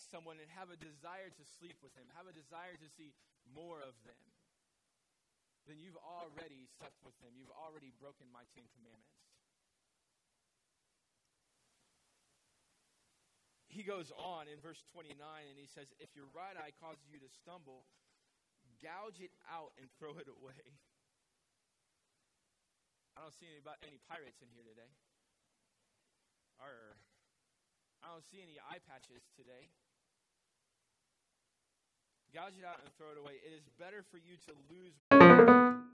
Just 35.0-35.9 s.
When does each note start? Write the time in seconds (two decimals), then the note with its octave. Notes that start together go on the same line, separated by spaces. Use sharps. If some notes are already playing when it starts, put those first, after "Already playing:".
35.11 C#4
35.20 F3
35.30 B3
35.39 A#3
35.48 B3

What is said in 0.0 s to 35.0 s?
someone and have a desire to sleep with him, have a desire to see more of them, then you've already slept with them. You've already broken my Ten Commandments. He goes on in verse 29 and he says, If your right eye causes you to stumble, gouge it out and throw it away. I don't see any, any pirates in here today. Arr. I don't see any eye patches today. Gouge it out and throw it away. It is better for you to lose